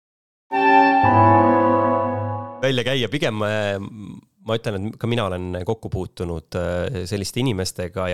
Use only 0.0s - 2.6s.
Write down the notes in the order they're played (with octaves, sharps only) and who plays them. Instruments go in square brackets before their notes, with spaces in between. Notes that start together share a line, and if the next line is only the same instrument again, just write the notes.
[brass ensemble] C#4 G4 A5 [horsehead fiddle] G5
[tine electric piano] G#2 G#5 B5 [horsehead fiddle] B3 [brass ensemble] E4 C5 C#5